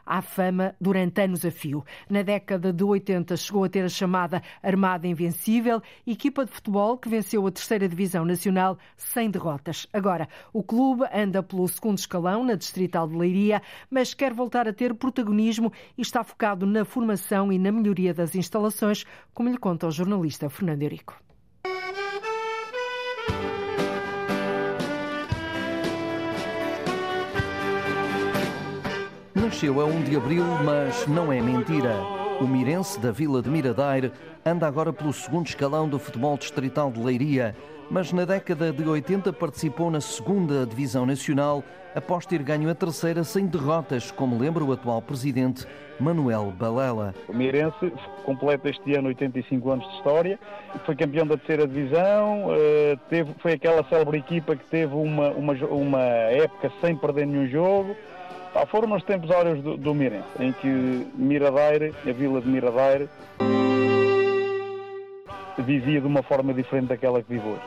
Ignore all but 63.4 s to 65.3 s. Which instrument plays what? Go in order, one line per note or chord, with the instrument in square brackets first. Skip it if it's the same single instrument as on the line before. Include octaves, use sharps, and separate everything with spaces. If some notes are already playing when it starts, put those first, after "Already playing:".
Already playing: [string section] A2 G3 C4 [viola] G4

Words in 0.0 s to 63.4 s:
à fama durante anos a fio. Na década de 80 chegou a ter a chamada Armada Invencível, equipa de futebol que venceu a terceira divisão nacional sem derrotas. Agora, o clube anda pelo segundo escalão na Distrital de Leiria, mas quer voltar a ter protagonismo e está focado na formação e na melhoria das instalações, como lhe conta o jornalista Fernando Eurico. Nasceu a 1 de abril, mas não é mentira. O Mirense da Vila de Miradeire anda agora pelo segundo escalão do futebol distrital de Leiria, mas na década de 80 participou na segunda divisão nacional após ter ganho a terceira sem derrotas, como lembra o atual presidente Manuel Balela. O Mirense completa este ano 85 anos de história, foi campeão da terceira divisão, eh, teve, foi aquela célebre equipa que teve uma, uma, uma época sem perder nenhum jogo, ah, foram nos tempos áureos do, do Mirense, em que Miradeire, a vila de Miradeire,